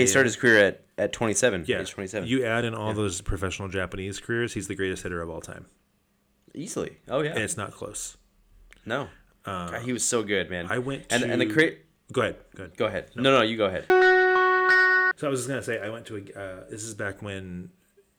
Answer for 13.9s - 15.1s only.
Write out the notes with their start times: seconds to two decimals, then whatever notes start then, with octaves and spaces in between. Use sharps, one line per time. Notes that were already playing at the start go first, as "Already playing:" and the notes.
Already playing: F#4
14.02 F#6 A#6
14.35 C#6
14.69 F#6 A#6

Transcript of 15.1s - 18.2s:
So I was just gonna say I went to a. Uh, this is back when,